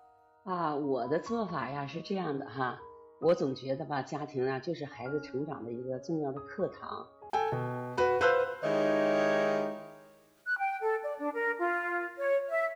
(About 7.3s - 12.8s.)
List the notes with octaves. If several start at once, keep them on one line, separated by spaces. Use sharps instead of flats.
A4 G5 G#5
B2
F#4 B4 B5
B4 C5 F5 E6 F#6 G6
D#3 G#3 D#4 E4 G4 C#5
F#6
G5
A4
D5
D4
A#4
F4
C#5
E5